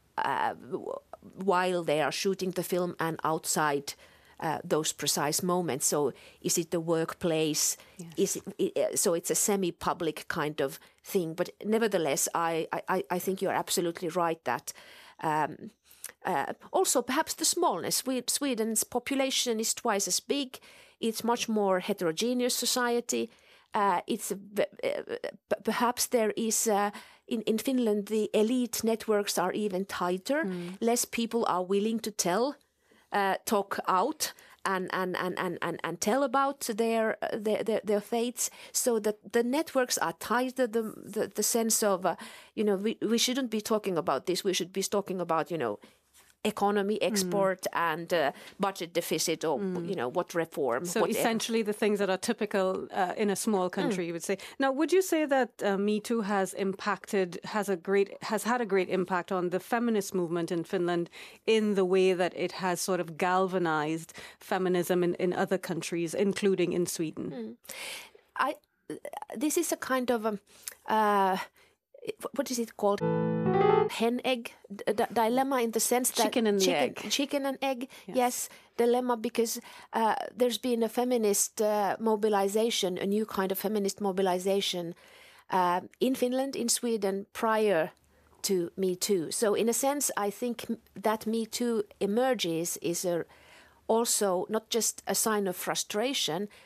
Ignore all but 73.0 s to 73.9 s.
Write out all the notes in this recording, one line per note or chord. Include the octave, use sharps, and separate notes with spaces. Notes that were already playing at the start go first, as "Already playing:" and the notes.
Already playing: A2 E3 A4 B4
A2
E3 F#4
G4
G#4
A4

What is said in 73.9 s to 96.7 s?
Hen egg? D- dilemma in the sense that chicken and chicken, egg. chicken and egg? Yes, yes dilemma because uh, there's been a feminist uh, mobilization a new kind of feminist mobilization uh, in Finland in Sweden prior to Me Too. So in a sense I think that Me Too emerges is a, also not just a sign of frustration